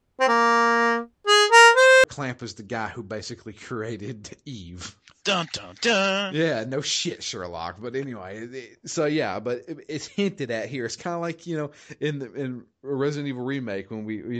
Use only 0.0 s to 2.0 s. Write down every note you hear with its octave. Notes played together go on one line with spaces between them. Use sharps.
C4
A#3
G#4
A#4
C5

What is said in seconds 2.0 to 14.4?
Klamp is the guy who basically created Eve. Dun dun dun. Yeah, no shit, Sherlock. But anyway, it- so yeah, but it- it's hinted at here. It's kind of like you know in the in Resident Evil remake when we you